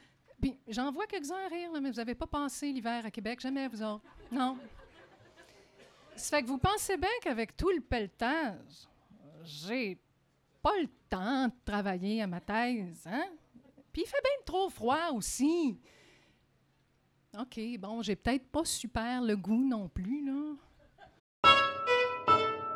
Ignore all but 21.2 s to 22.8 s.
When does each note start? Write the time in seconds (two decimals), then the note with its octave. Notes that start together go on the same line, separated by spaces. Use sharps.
21.44 C#5 E6
21.86 B4
22.27 A4 E6